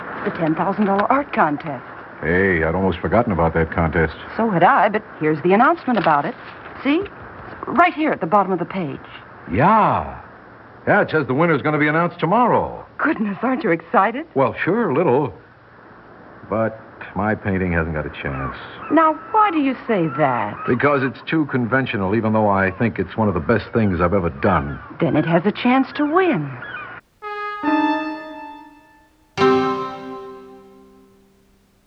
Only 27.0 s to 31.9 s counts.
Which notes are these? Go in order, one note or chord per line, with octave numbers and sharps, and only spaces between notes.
G#4
D4 D#4 A5
G3 C4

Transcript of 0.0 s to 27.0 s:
The $10,000 art contest. Hey, I'd almost forgotten about that contest. So had I, but here's the announcement about it. See? Right here at the bottom of the page. Yeah. Yeah, it says the winner's going to be announced tomorrow. Goodness, aren't you excited? Well, sure, a little. But my painting hasn't got a chance. Now, why do you say that? Because it's too conventional, even though I think it's one of the best things I've ever done. Then it has a chance to win.